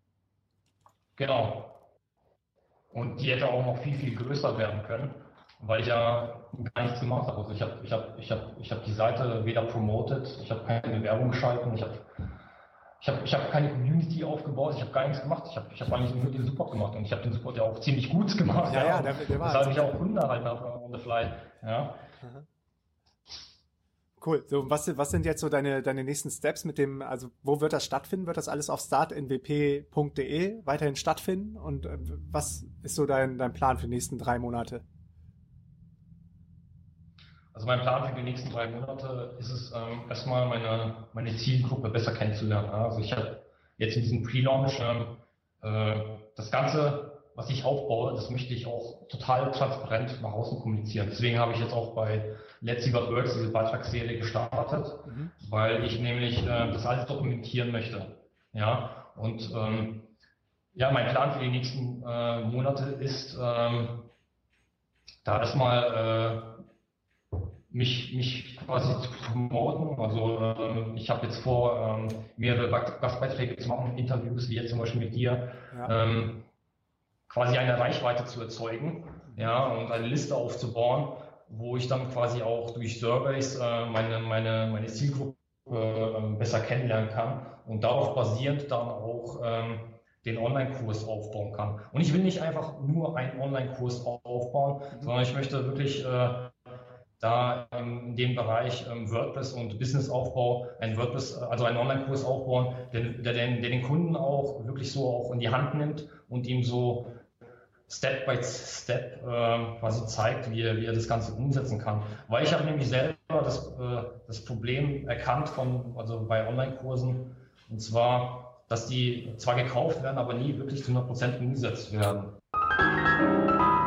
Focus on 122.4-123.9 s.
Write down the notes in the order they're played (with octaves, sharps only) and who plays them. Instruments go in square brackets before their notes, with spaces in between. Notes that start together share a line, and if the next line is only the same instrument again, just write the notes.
[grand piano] D#6
E6
G6
[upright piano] G#1 [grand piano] E6 G#6
[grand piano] A#6
E6 G#6
[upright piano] G#2 E3 G3 C#4
[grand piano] E6
[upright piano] G#1 [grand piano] B5 D#6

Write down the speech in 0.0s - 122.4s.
Genau. Und die hätte auch noch viel, viel größer werden können weil ich ja gar nichts gemacht habe. Also ich habe ich hab, ich hab, ich hab die Seite weder promoted, ich habe keine Werbung geschalten, ich habe ich hab, ich hab keine Community aufgebaut, ich habe gar nichts gemacht. Ich habe ich hab eigentlich nur den Support gemacht und ich habe den Support ja auch ziemlich gut gemacht. Ja, ja, ja der, der war. Deshalb ich auch Kunden erhalten habe on the fly. Ja. Cool. So, was, was sind jetzt so deine, deine nächsten Steps mit dem, also wo wird das stattfinden? Wird das alles auf startnwp.de weiterhin stattfinden? Und äh, was ist so dein, dein Plan für die nächsten drei Monate? Also mein Plan für die nächsten drei Monate ist es, ähm, erstmal meine, meine Zielgruppe besser kennenzulernen. Also ich habe jetzt in diesem Pre-Launch äh, das Ganze, was ich aufbaue, das möchte ich auch total transparent nach außen kommunizieren. Deswegen habe ich jetzt auch bei Let's See What Works diese Beitragsserie gestartet, mhm. weil ich nämlich äh, das alles dokumentieren möchte. Ja, und ähm, ja, mein Plan für die nächsten äh, Monate ist, ähm, da erstmal äh, mich, mich quasi zu promoten. Also ähm, ich habe jetzt vor, ähm, mehrere Gastbeiträge zu machen, Interviews, wie jetzt zum Beispiel mit dir, ja. ähm, quasi eine Reichweite zu erzeugen, ja, und eine Liste aufzubauen, wo ich dann quasi auch durch Surveys äh, meine, meine, meine Zielgruppe äh, besser kennenlernen kann und darauf basierend dann auch ähm, den Online-Kurs aufbauen kann. Und ich will nicht einfach nur einen Online-Kurs aufbauen, mhm. sondern ich möchte wirklich äh, da ähm, in dem Bereich ähm, WordPress und Businessaufbau ein WordPress, also einen Online-Kurs aufbauen, der, der, den, der den Kunden auch wirklich so auch in die Hand nimmt und ihm so Step by Step äh, quasi zeigt, wie er, wie er das Ganze umsetzen kann. Weil ich habe nämlich selber das, äh, das Problem erkannt von, also bei Online-Kursen, und zwar, dass die zwar gekauft werden, aber nie wirklich zu 100 Prozent umgesetzt werden.